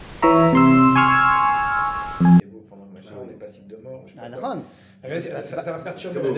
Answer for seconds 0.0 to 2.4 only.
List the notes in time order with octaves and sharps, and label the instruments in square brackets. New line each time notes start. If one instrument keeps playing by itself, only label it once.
[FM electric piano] E3 C#5 E5 A#5
C3 C6 E6
G#5 C6 C#6 E6 F6 G#6
F2 G#5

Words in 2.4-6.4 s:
est beau pendant le machin, ah on est passible de mort. Je ah, un run ah, Ça m'a perturbé.